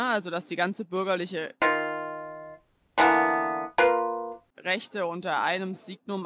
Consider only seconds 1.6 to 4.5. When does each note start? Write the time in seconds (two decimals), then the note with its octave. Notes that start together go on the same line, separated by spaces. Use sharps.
1.62 D#3 F4
2.98 D3 E3 A#3 B3
3.78 A#3 F4 B4 C6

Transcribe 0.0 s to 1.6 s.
Also dass die ganze bürgerliche